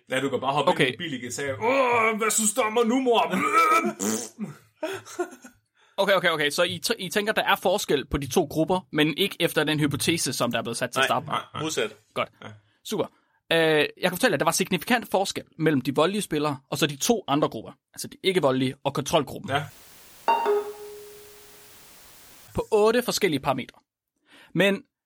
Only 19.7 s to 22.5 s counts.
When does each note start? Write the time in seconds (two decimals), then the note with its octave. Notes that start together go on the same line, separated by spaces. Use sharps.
20.28 A#5
20.46 G#4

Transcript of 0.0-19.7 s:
Ja, du kan bare hoppe Okay. ind i en bil i GTA. Åh, hvad synes du om mig nu, mor? Okay, okay, okay. Så I, t- I tænker, der er forskel på de to grupper, men ikke efter den hypotese, som der er blevet sat til med? nej, modsat. Godt. Super. Uh, jeg kan fortælle, at der var signifikant forskel mellem de voldelige spillere og så de to andre grupper, altså de ikke voldelige og kontrolgruppen, Ja.